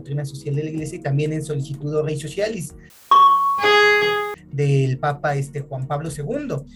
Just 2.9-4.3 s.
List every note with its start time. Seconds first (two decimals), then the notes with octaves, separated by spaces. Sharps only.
3.11 C#6
3.60 G#4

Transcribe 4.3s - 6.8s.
del Papa este, Juan Pablo II,